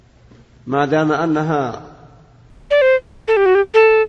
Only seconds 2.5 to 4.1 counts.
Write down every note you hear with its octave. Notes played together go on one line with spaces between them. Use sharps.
D5
C5
A4
G4
F#4
G4
A4